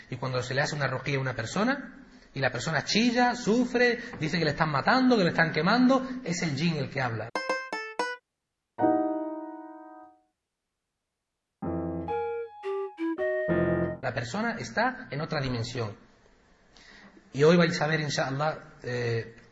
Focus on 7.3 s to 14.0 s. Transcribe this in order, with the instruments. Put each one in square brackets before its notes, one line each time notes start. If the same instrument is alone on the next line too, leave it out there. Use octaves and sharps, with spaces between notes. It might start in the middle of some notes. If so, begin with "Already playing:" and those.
[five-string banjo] C5
C5
A4
B4
[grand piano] D#4 E4 G4 D#5 F#5 A#5
F2 E3
[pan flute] A#4 [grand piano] G#5
[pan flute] G4
E4
[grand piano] F#4 [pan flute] D#5
[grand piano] F1 E3 F3